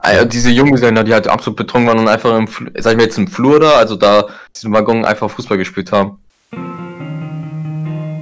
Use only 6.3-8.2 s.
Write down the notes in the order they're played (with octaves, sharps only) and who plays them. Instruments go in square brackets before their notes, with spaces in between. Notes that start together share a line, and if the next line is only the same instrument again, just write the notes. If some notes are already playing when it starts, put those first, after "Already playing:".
[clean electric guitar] A#3
F3 C4
F3
D#3 C#4
D#3
D#3
D#3
F3 D#4